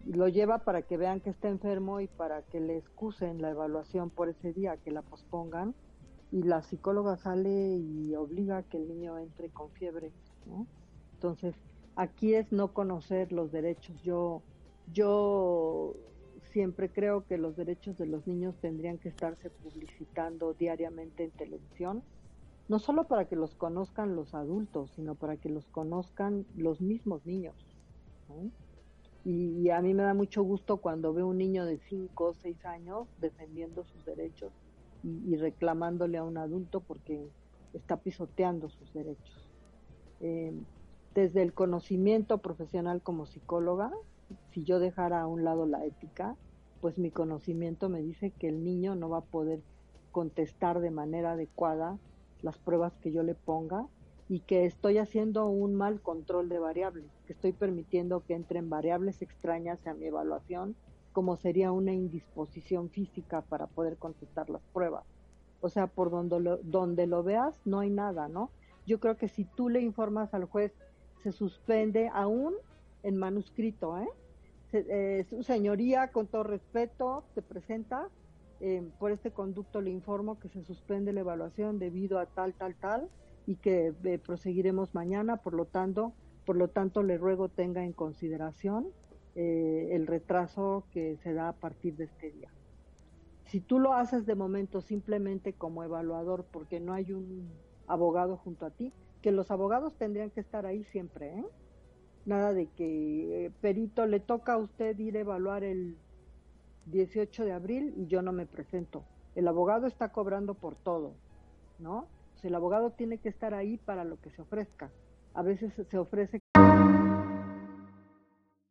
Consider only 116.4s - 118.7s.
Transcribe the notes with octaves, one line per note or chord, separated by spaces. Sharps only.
G2 D#4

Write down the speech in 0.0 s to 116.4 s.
lo lleva para que vean que está enfermo y para que le excusen la evaluación por ese día, que la pospongan. Y la psicóloga sale y obliga a que el niño entre con fiebre, ¿no? Entonces, aquí es no conocer los derechos. Yo, yo siempre creo que los derechos de los niños tendrían que estarse publicitando diariamente en televisión no solo para que los conozcan los adultos, sino para que los conozcan los mismos niños. Y, a mí me da mucho gusto cuando veo un niño de 5 o 6 años defendiendo sus derechos y, reclamándole a un adulto porque está pisoteando sus derechos. Eh, desde el conocimiento profesional como psicóloga, si yo dejara a un lado la ética, pues mi conocimiento me dice que el niño no va a poder contestar de manera adecuada las pruebas que yo le ponga y que estoy haciendo un mal control de variables, que estoy permitiendo que entren variables extrañas a mi evaluación, como sería una indisposición física para poder contestar las pruebas. O sea, por donde lo, donde lo veas no hay nada, ¿no? Yo creo que si tú le informas al juez, se suspende aún en manuscrito, ¿eh? eh su señoría, con todo respeto, te presenta eh, por este conducto le informo que se suspende la evaluación debido a tal, tal, tal y que eh, proseguiremos mañana, por lo tanto, por lo tanto le ruego tenga en consideración eh, el retraso que se da a partir de este día. Si tú lo haces de momento simplemente como evaluador porque no hay un abogado junto a ti, que los abogados tendrían que estar ahí siempre, ¿eh? Nada de que, perito, le toca a usted ir a evaluar el 18 de abril y yo no me presento. El abogado está cobrando por todo, ¿no? Pues el abogado tiene que estar ahí para lo que se ofrezca. A veces se ofrece